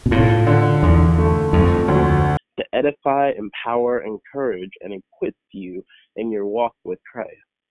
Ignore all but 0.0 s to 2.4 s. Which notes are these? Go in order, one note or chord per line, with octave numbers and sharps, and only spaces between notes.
B2
A2 F4
D3
E2 D3
A3
F2 A3
D2